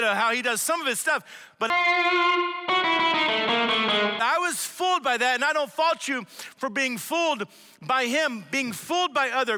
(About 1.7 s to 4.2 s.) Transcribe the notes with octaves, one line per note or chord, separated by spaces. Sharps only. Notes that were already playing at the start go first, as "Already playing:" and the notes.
Already playing: F4
F#4
E4
E4
D#4
A3
A#3
A3
G#3